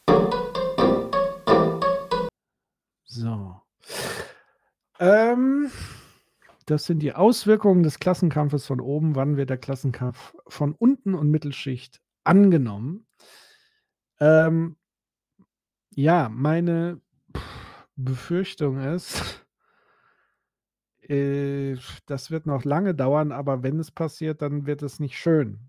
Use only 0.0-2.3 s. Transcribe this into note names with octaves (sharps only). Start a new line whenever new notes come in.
D2 D3 F#3 A#3 G#4
B4
C5
C2 A#2 G3 C5
C#5
A2 E3 G3 A#3 C5
C#5
B4